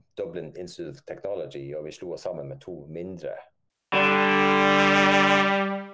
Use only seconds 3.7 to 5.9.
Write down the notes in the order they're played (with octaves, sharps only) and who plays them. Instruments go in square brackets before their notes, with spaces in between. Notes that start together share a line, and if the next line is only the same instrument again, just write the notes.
[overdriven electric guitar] D3 [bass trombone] G3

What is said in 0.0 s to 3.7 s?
Dublin Institute of Technology, og vi slo oss sammen med to mindre